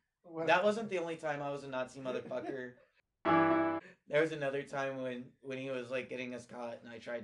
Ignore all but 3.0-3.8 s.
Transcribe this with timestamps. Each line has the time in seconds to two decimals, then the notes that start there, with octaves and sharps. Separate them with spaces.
3.25 G2 E3 E4
3.50 E4